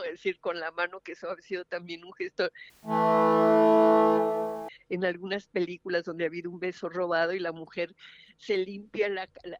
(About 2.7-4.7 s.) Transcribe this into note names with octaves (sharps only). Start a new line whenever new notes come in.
E3 A3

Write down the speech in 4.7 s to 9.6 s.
en algunas películas donde ha habido un beso robado y la mujer se limpia la,